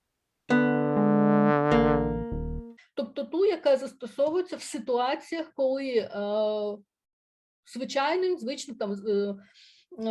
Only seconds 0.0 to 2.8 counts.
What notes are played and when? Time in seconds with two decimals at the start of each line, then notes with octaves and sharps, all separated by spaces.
0.50 D3 B3
0.97 G#3
1.71 A1 A#3
2.32 D#1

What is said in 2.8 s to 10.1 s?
тобто ту, яка застосовується в ситуаціях, коли е, звичайний, звичний там